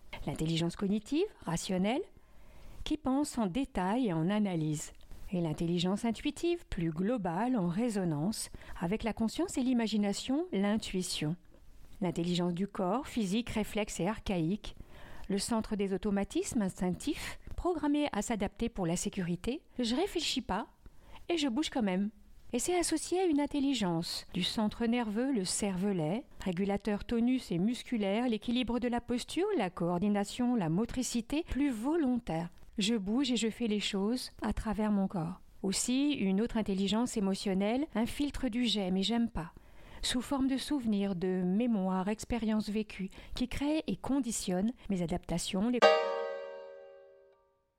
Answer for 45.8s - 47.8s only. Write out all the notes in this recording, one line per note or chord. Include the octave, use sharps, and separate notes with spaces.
G4 A#4 C#5 D#5 G5